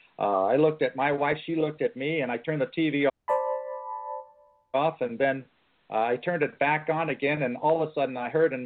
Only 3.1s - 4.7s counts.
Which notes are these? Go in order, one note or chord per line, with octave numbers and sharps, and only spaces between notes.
C5 D5 A5 B5